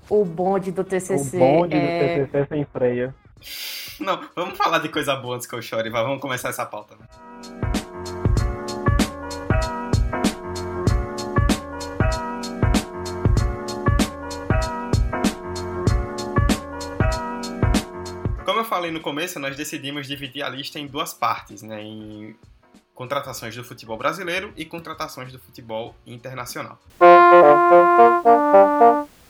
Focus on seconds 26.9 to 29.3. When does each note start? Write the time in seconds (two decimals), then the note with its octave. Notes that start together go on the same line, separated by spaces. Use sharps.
27.01 F3 F4
27.32 F3
27.43 D3 F4
27.71 F3
27.98 A#3
28.26 A#3 D4
28.53 G3
28.81 A#3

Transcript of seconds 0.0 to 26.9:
O bonde do TCC. O bonde é... do TCC sem freio. Não, vamos falar de coisa boa antes que eu chore, vamos começar essa pauta. Né? Falei no começo, nós decidimos dividir a lista em duas partes, né? Em contratações do futebol brasileiro e contratações do futebol internacional.